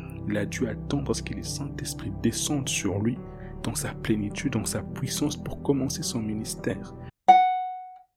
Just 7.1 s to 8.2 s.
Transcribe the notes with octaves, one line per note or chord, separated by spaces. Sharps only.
F#5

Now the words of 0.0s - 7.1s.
il a dû attendre à ce que le Saint-Esprit descende sur lui dans sa plénitude, dans sa puissance pour commencer son ministère.